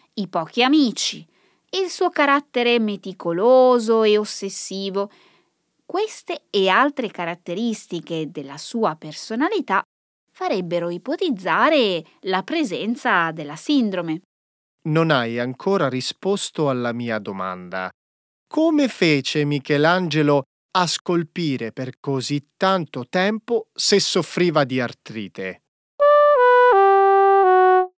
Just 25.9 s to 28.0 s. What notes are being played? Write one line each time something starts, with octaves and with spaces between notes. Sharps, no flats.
D5
B4
G4
F#4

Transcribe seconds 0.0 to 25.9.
i pochi amici, il suo carattere meticoloso e ossessivo, queste e altre caratteristiche della sua personalità farebbero ipotizzare la presenza della sindrome. Non hai ancora risposto alla mia domanda. Come fece Michelangelo a scolpire per così tanto tempo se soffriva di artrite?